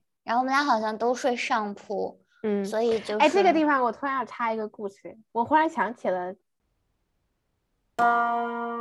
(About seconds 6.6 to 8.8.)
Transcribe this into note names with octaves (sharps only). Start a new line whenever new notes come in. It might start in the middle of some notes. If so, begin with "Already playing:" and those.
A#3 B5